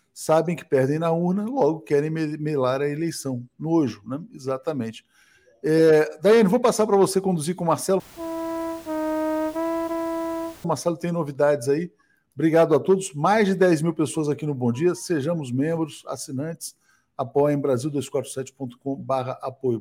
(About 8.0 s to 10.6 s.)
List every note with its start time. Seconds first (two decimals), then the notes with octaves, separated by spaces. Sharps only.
8.18 E4
8.87 D#4
9.55 E4
9.89 E4